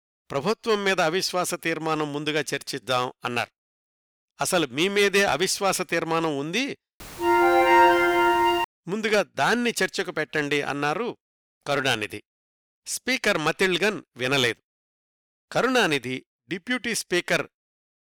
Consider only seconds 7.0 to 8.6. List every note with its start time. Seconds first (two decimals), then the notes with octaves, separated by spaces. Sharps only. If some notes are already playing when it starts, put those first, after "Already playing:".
7.18 F4 A#5
7.40 C5 G5
7.63 F4 A#5
7.86 F4 C6
8.08 F4 A#5
8.31 F4